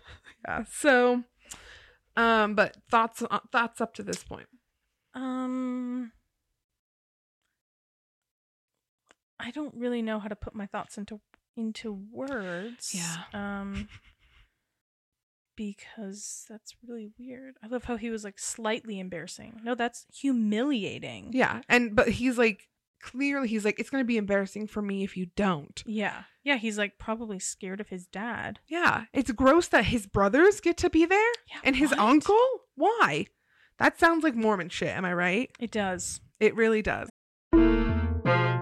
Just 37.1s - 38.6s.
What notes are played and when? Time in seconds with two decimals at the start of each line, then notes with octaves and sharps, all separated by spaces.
37.53 D#1 A3 A#3 E4
37.89 E2
38.25 B2 F3 G#3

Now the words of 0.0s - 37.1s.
yeah. So, um, but thoughts uh, thoughts up to this point. Um, I don't really know how to put my thoughts into into words. Yeah. Um, because that's really weird. I love how he was like slightly embarrassing. No, that's humiliating. Yeah, and but he's like clearly he's like it's going to be embarrassing for me if you don't. Yeah. Yeah. He's like probably scared of his dad. Yeah, it's gross that his brothers get to be there Yeah. and his what? uncle. Why? That sounds like Mormon shit. Am I right? It does. It really does.